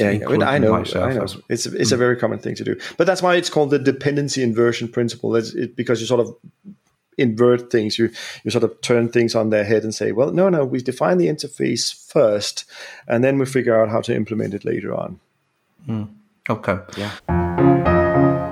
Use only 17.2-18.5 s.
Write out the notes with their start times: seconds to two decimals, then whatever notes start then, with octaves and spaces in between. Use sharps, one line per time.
17.29 F2
17.58 C#3 F3
17.85 F2 D#5
18.14 C#3 F3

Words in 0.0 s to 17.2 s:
Yeah, I, mean, I know. I know. It's it's mm. a very common thing to do, but that's why it's called the dependency inversion principle. It's it, because you sort of invert things. You you sort of turn things on their head and say, well, no, no, we define the interface first, and then we figure out how to implement it later on. Mm. Okay. Yeah.